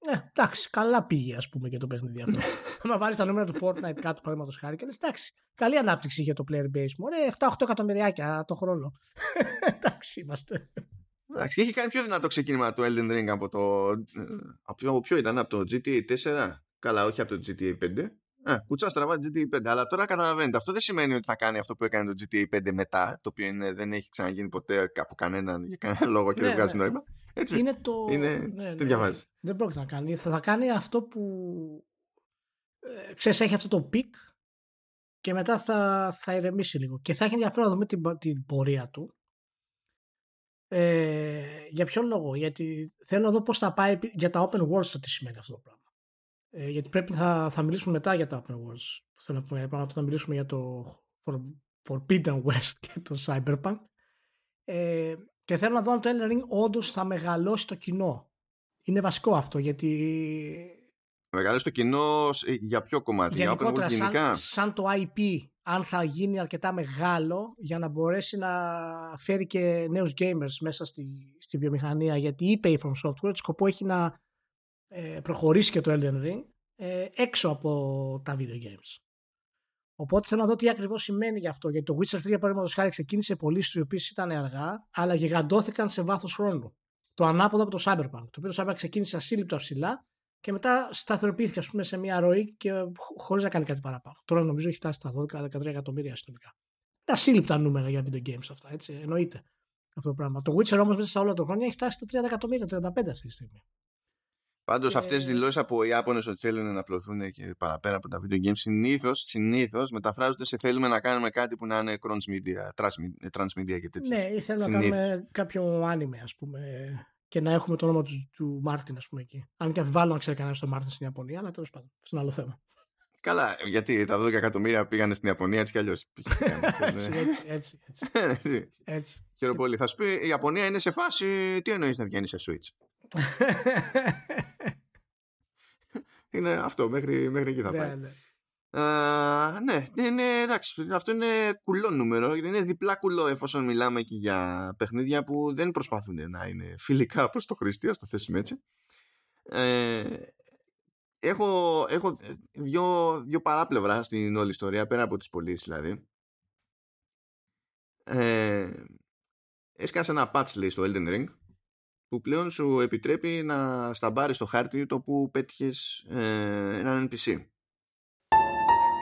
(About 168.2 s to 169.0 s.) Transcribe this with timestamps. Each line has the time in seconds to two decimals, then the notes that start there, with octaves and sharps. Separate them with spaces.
168.32 A5
168.68 A#5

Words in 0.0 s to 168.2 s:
Ναι, εντάξει, καλά πήγε, ας πούμε, για το παιχνίδι αυτό. Να βάλεις τα νούμερα του Fortnite κάτω, παραδείγματος χάρη, και λες, εντάξει, καλή ανάπτυξη για το player base μου. Ωραία, 7-8 εκατομμυριάκια το χρόνο. εντάξει, είμαστε. Εντάξει, έχει κάνει πιο δυνατό ξεκίνημα το Elden Ring από το. Από ποιο ήταν, από το GTA 4. Καλά, όχι από το GTA 5. Ε, κουτσά στραβά GTA 5. Αλλά τώρα καταλαβαίνετε, αυτό δεν σημαίνει ότι θα κάνει αυτό που έκανε το GTA 5 μετά, το οποίο είναι, δεν έχει ξαναγίνει ποτέ από κανέναν για κανένα λόγο και ναι, δεν βγάζει ναι. νόημα. Έτσι. Είναι το. Είναι... Ναι, τι διαβάζεις. Δεν πρόκειται να κάνει. Θα, θα κάνει αυτό που. Ε, ξέρεις, έχει αυτό το peak και μετά θα, θα ηρεμήσει λίγο. Και θα έχει ενδιαφέρον να δούμε την, την πορεία του. Ε, για ποιο λόγο, γιατί θέλω να δω πώς θα πάει για τα open worlds το τι σημαίνει αυτό το πράγμα. Ε, γιατί πρέπει θα, θα μιλήσουμε μετά για τα Open Wars. Θέλω να πούμε, να μιλήσουμε για το Forbidden West και το Cyberpunk. Ε, και θέλω να δω αν το Elden Ring όντως θα μεγαλώσει το κοινό. Είναι βασικό αυτό γιατί. Μεγαλώσει το κοινό για ποιο κομμάτι, για Open World σαν, σαν το IP, αν θα γίνει αρκετά μεγάλο για να μπορέσει να φέρει και νέους gamers μέσα στη, στη βιομηχανία. Γιατί είπε η From Software, σκοπό έχει να ε, προχωρήσει και το Elden Ring ε, έξω από τα video games. Οπότε θέλω να δω τι ακριβώς σημαίνει γι' αυτό. Γιατί το Witcher 3, παραδείγματος χάρη, ξεκίνησε πολύ οι οποίες ήταν αργά, αλλά γιγαντώθηκαν σε βάθος χρόνου. Το ανάποδο από το Cyberpunk. Το οποίο το Cyberpunk ξεκίνησε ασύλληπτα ψηλά και μετά σταθεροποιήθηκε ας πούμε, σε μια ροή και χωρίς να κάνει κάτι παραπάνω. Τώρα νομίζω έχει φτάσει στα 12-13 εκατομμύρια συνολικά. Είναι ασύλληπτα νούμερα για video games αυτά, έτσι. Εννοείται αυτό το πράγμα. Το Witcher όμως μέσα σε όλα τα χρόνια έχει φτάσει στα 30 εκατομμύρια, 35 αυτή τη στιγμή. Πάντως ε... αυτές τις δηλώσεις από οι Ιάπωνες ότι θέλουν να απλωθούν και παραπέρα από τα video games συνήθως συνήθως μεταφράζονται σε θέλουμε να κάνουμε κάτι που να είναι cross media, trans media και τέτοια. Ναι, ή θέλουμε να κάνουμε κάποιο άνιμε, ας πούμε, και να έχουμε το όνομα του, του Μάρτιν, ας πούμε εκεί. Αν και αμφιβάλλω να ξέρει κανένας το Μάρτιν στην Ιαπωνία, αλλά τέλος πάντων, αυτό είναι άλλο θέμα. Καλά, γιατί τα 12 εκατομμύρια πήγανε στην Ιαπωνία έτσι κι αλλιώς. έτσι, έτσι, έτσι, έτσι. έτσι. Χαίρομαι πολύ. Θα σου πει η Ιαπωνία είναι σε φάση. Τι εννοείς να βγαίνει σε Switch; Είναι αυτό, μέχρι, μέχρι εκεί θα ναι, πάει. Ναι. Uh, ναι, ναι, ναι, εντάξει, αυτό είναι κουλό νούμερο γιατί είναι διπλά κουλό εφόσον μιλάμε και για παιχνίδια που δεν προσπαθούν να είναι φιλικά προς το χρήστη, ας το θέσουμε έτσι. Ε, έχω έχω δύο, δύο παράπλευρα στην όλη ιστορία, πέρα από τις πωλήσεις δηλαδή. Ε, έσκασε ένα patch λέει στο Elden Ring που πλέον σου επιτρέπει να σταμπάρεις στο χάρτη το που πέτυχες ε, έναν NPC.